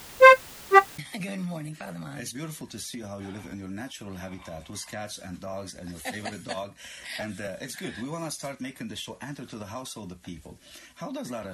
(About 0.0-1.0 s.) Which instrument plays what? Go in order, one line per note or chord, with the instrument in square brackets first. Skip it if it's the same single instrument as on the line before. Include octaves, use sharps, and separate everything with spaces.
[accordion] C5
G4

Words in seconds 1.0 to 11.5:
Good morning, Father Mike. It's beautiful to see how you live in your natural habitat with cats and dogs and your favorite dog. And uh, it's good. We want to start making the show enter to the house of the people. How does Lara